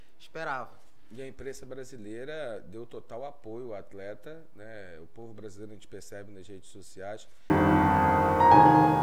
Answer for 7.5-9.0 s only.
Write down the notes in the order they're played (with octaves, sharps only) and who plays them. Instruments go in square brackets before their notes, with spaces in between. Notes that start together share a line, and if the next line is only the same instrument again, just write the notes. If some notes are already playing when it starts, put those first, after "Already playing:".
Already playing: [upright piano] G1 F2 D#3 G3
A#5
F1 D#2 D#3 G#5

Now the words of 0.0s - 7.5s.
esperavam. E a imprensa brasileira deu total apoio ao atleta, né? O povo brasileiro a gente percebe nas redes sociais.